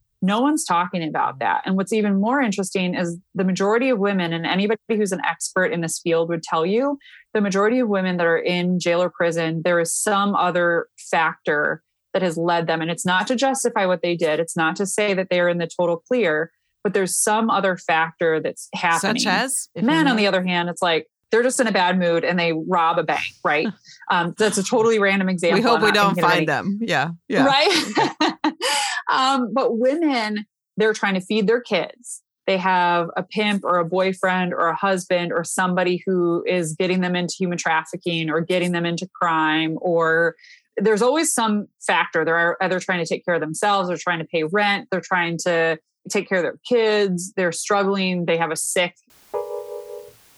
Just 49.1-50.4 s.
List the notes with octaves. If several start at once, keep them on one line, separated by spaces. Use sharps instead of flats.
G#4 A#4 B4 D5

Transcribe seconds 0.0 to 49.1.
No one's talking about that. And what's even more interesting is the majority of women, and anybody who's an expert in this field would tell you, the majority of women that are in jail or prison, there is some other factor that has led them. And it's not to justify what they did, it's not to say that they're in the total clear, but there's some other factor that's happening. Such as? Men, on the other hand, it's like, they're just in a bad mood and they rob a bank, right? Um, that's a totally random example. We hope we don't find them. Yeah. Yeah. Right. um, but women, they're trying to feed their kids. They have a pimp or a boyfriend or a husband or somebody who is getting them into human trafficking or getting them into crime or there's always some factor. They're either trying to take care of themselves, they're trying to pay rent, they're trying to take care of their kids, they're struggling, they have a sick